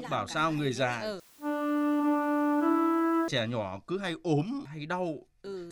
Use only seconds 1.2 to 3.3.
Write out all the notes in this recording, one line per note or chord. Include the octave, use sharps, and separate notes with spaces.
D4
D4
E4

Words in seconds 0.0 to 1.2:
dạ, bảo sao người già Ừ.